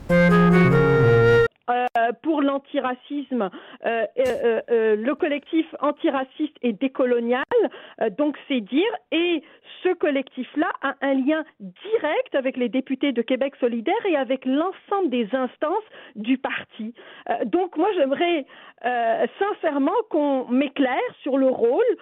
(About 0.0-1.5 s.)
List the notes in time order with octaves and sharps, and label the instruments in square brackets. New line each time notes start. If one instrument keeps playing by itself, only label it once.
[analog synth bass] F3 [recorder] C5
[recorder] G#4
F#4
[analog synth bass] C3
[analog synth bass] C#3 [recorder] A#4
[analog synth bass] C3
A#2